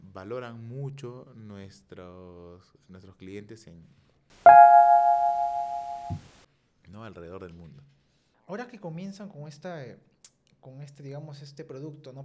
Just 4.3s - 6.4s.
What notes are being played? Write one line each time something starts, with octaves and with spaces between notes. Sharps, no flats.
F5 G#5